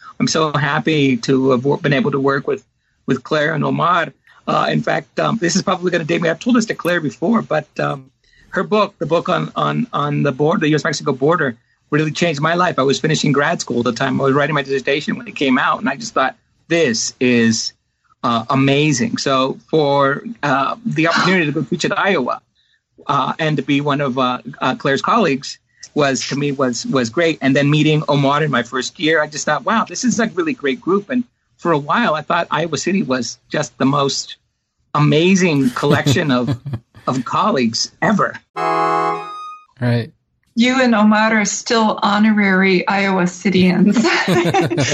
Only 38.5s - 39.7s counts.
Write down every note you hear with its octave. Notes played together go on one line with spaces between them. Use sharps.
E3 F#4 G#4 C6 C#6 E6
D#6